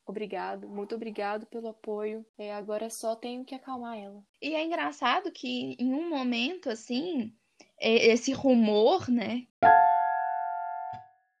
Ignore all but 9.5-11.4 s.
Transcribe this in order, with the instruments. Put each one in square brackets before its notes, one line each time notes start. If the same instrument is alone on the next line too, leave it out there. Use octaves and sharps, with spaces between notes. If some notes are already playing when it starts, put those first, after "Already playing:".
[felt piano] F5 F#5 A5 G#6